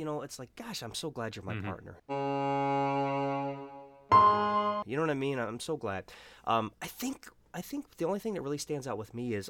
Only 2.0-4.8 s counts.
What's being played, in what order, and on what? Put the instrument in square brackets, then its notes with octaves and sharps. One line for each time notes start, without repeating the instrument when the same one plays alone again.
[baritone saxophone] C#3
[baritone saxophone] G#3 [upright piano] C6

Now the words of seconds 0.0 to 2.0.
know, it's like, gosh, I'm so glad you're my partner.